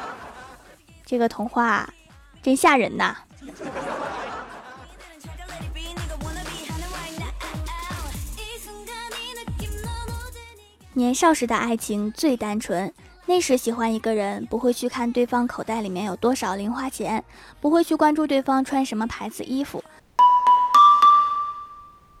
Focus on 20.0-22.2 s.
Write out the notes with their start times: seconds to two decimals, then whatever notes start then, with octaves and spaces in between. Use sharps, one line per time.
20.19 B5
20.47 B5
20.75 D6
21.02 D6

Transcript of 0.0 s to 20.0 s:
这个童话真吓人呐！年少时的爱情最单纯，那时喜欢一个人，不会去看对方口袋里面有多少零花钱，不会去关注对方穿什么牌子衣服，